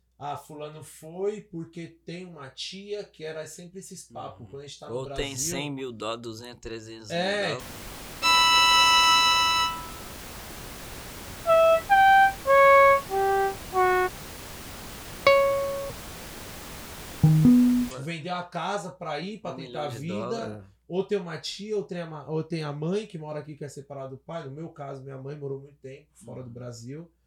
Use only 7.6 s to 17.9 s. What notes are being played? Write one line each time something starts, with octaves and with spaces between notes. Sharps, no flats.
B5 E6
E5
G5
C#5
G4
F#4
C#5
D#3
B3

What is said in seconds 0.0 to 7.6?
Ah, fulano foi porque tem uma tia que era sempre esses papos. Uhum. Quando a gente tá no Ou Brasil. tem 100 mil dólares, 200, 300 mil É, dólares.